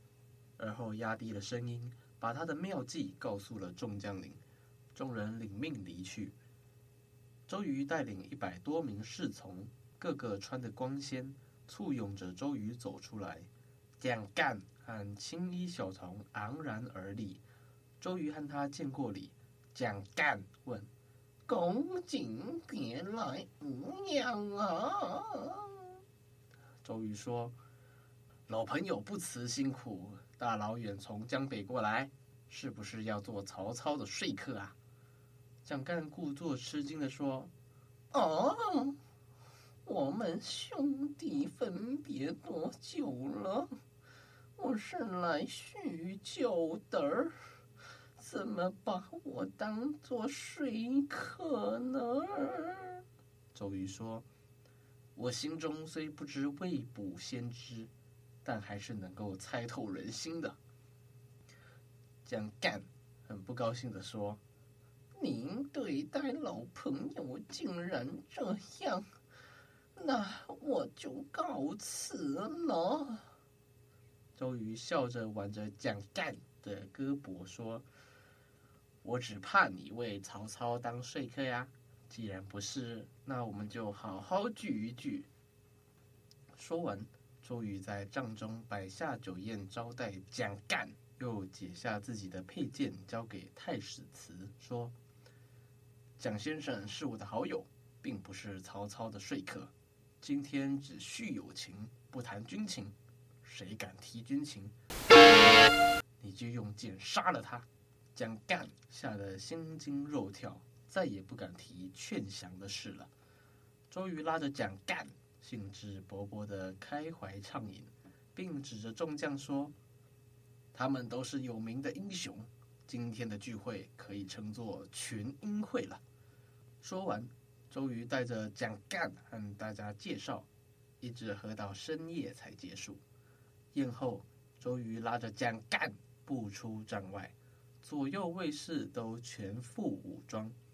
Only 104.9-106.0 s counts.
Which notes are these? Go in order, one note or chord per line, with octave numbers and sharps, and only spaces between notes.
D4 A4 A#4 C#5 F5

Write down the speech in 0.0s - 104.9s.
而后压低了声音，把他的妙计告诉了众将领。众人领命离去。周瑜带领一百多名侍从，个个穿得光鲜，簇拥着周瑜走出来。蒋干和青衣小童昂然而立。周瑜和他见过礼，蒋干问：“公瑾别来无恙啊？”周瑜说：“老朋友不辞辛苦，大老远从江北过来，是不是要做曹操的说客啊？”蒋干故作吃惊地说：“哦，我们兄弟分别多久了？我是来叙旧的。”怎么把我当做说客呢？周瑜说：“我心中虽不知未卜先知，但还是能够猜透人心的。”蒋干很不高兴地说：“您对待老朋友竟然这样，那我就告辞了。”周瑜笑着挽着蒋干的胳膊说：“我只怕你为曹操当说客呀。既然不是，那我们就好好聚一聚。”说完，周瑜在帐中摆下酒宴招待蒋干，又解下自己的佩剑交给太史慈，说：“蒋先生是我的好友，并不是曹操的说客。今天只叙友情，不谈军情。”谁敢提军情，